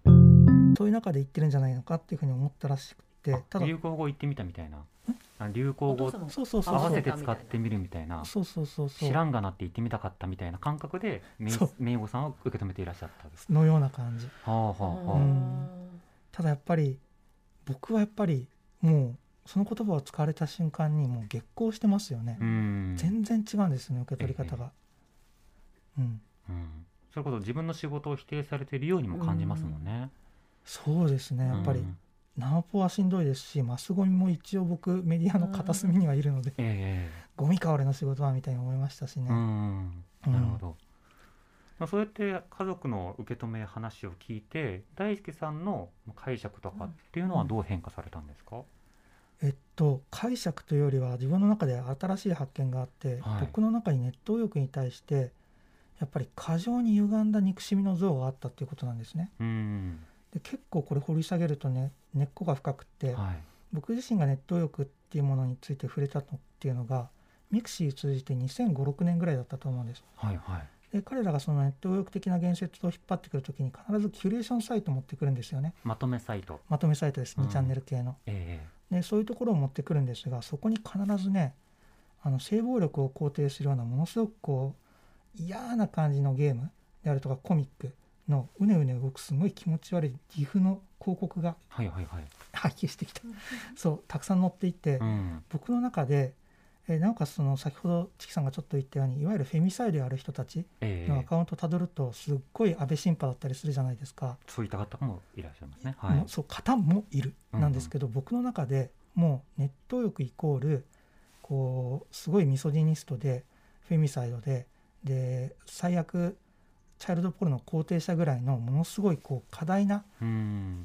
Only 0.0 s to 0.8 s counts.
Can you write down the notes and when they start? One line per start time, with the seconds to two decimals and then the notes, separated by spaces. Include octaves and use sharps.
0.06 F2 C3 F3
0.47 C#3 F#3 C4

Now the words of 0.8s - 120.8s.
そういう中で言ってるんじゃないのかっていうふうに思ったらしくえてただ流行語言ってみたみたいな。あ流行語そうそうそう合わせて使ってみるみたいな。そうそうそう知らんがなって言ってみたかったみたいな感覚でめいそう。めいごさんは受け止めていらっしゃったんです。のような感じ。はあはあはあ。うん。ただやっぱり僕はやっぱりもうその言葉を使われた瞬間にもう激高してますよね、うん。全然違うんですよね受け取り方が、うん。うん。それこそ自分の仕事を否定されているようにも感じますもんね。そうですねやっぱり、うんナオポはしんどいですしマスゴミも一応僕メディアの片隅にはいるので、えゴミか俺の仕事はみたいに思いましたしね、えうん。なるほど。まあ、そうやって家族の受け止め話を聞いて大輔さんの解釈とかっていうのはどう変化されたんですか、えっと解釈というよりは自分の中で新しい発見があって、はい。僕の中にネット右翼に対してやっぱり過剰に歪んだ憎しみの像があったっていうことなんですね。うんで結構これ掘り下げるとね根っこが深くって、はい僕自身がネット右翼っていうものについて触れたのっていうのが ミクシー通じて2005-6年ぐらいだったと思うんです。はいはいで彼らがそのネット右翼的な言説を引っ張ってくるときに必ずキュレーションサイトを持ってくるんですよね。まとめサイトまとめサイトです、うん2チャンネル系の。えでそういうところを持ってくるんですがそこに必ずねあの性暴力を肯定するようなものすごくこう嫌な感じのゲームであるとかコミックのうねうね動くすごい気持ち悪い岐阜の広告がえはいはいはい。発揮してきた。そうたくさん載っていて、うん。僕の中で、えーなおかつその先ほどチキさんがちょっと言ったようにいわゆるフェミサイドやる人たちええ。のアカウントをたどるとすっごい安倍晋派だったりするじゃないですか。そういった方もいらっしゃいますね。はい。そう方もいるうんうんなんですけど、僕の中でもうネット欲イコールこうすごいミソジニストでフェミサイドでで最悪チャイルドポルノ肯定者ぐらいのものすごいこう過大なうん。